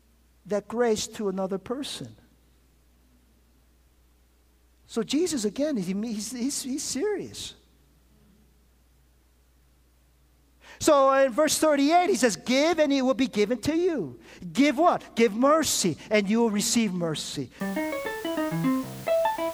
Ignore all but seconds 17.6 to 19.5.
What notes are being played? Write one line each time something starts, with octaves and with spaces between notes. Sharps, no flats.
G3
D#4
C#5
A4
E4
D#4
E3
C4
C2
E5
A5
E4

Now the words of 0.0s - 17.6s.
that grace to another person. So Jesus, again, he's, he's, he's serious. So in verse 38, he says, Give and it will be given to you. Give what? Give mercy and you will receive mercy.